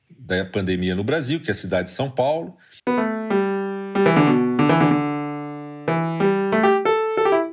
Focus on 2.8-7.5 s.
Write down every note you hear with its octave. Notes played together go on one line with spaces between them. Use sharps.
B3
A3
G3
G3
E3
D3
B2
D3
E3
D3
D3
E3
G3
A3
G4
A4
A4
G4
E4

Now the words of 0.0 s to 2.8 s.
da pandemia no Brasil, que é a cidade de São Paulo,